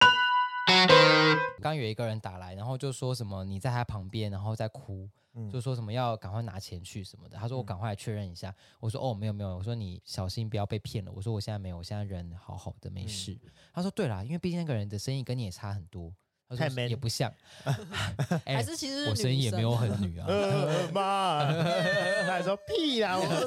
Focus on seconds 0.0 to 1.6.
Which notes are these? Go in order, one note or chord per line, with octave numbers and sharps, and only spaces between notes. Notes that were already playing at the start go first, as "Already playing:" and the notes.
B5 F#6 F7
F#3 F#4
D#3 B4 C5